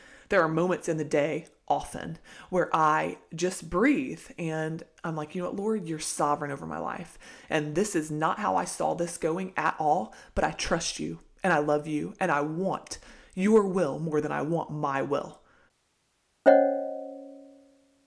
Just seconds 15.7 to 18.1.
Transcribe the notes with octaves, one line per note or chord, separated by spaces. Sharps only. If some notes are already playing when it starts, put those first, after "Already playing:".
C#4 C5 C#5 D#5 F#5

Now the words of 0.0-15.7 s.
There are moments in the day often where I just breathe and I'm like, you know what, Lord, you're sovereign over my life. And this is not how I saw this going at all, but I trust you and I love you and I want your will more than I want my will.